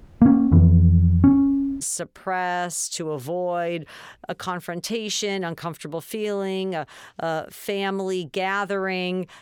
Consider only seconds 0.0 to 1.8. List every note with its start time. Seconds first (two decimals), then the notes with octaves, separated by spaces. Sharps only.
0.22 A#3 C#4
0.52 F2 E3
1.24 C#4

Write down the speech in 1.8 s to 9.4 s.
suppress, to avoid a confrontation, uncomfortable feeling, a, a family gathering.